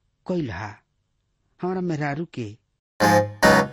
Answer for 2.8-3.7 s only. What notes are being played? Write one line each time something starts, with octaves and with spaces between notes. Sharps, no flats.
G#2 F3 G#3
C#2 B2 F#3 B3 D#4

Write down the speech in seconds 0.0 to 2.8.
कैलहा हमारा मेहरारू के